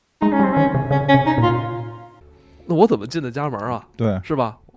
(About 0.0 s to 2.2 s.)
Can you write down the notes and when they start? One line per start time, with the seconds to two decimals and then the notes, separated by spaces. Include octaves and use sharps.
0.21 G#3 D#4
0.32 C#4
0.40 G3
0.43 C4
0.53 D#3 C#4
0.75 C3
0.91 C#3 C#4
1.08 C#4
1.14 C3
1.26 D#4
1.38 A#2
1.43 F4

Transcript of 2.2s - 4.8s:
那我怎么进的家门啊？对，是吧？